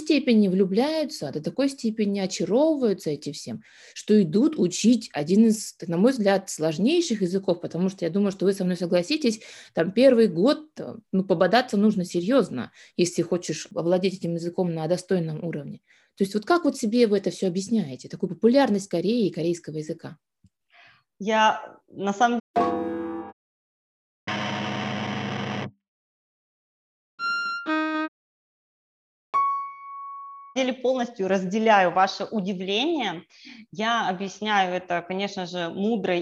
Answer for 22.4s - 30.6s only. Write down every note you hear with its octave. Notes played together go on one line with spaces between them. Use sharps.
F2 G#2 B3 E4 F5 C#6
C2 G#2
F6
D#4
C#6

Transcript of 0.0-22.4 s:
степени влюбляются, до такой степени очаровываются этим всем, что идут учить один из, на мой взгляд, сложнейших языков, потому что я думаю, что вы со мной согласитесь, там первый год, ну, пободаться нужно серьезно, если хочешь овладеть этим языком на достойном уровне. То есть вот как вот себе вы это все объясняете, такую популярность Кореи и корейского языка? Я на самом